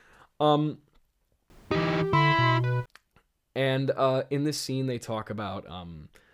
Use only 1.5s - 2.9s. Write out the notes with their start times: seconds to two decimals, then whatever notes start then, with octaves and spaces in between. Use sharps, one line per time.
1.71 E3 D#4 G4
2.13 D3 E4 B5 C6
2.39 B2
2.64 B4